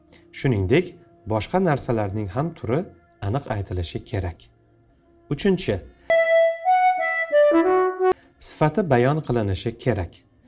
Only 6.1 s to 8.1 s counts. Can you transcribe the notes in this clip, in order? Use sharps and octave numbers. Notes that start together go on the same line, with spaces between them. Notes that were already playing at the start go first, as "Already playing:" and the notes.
Already playing: E5
F#5
E5
D5
E4
F#4
F#4